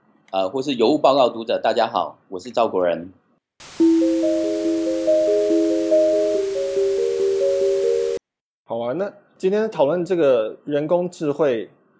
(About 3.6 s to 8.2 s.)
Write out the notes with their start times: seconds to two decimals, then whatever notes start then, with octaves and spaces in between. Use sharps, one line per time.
3.80 E4
4.01 C5
4.23 D#5
4.43 G#4
4.65 E4
4.86 C5
5.07 D#5
5.28 G#4
5.50 E4
5.70 C5
5.91 D#5
6.13 G#4
6.35 G4
6.55 C#5
6.76 G4
6.98 A#4
7.20 G4
7.41 C#5
7.61 G4
7.83 A#4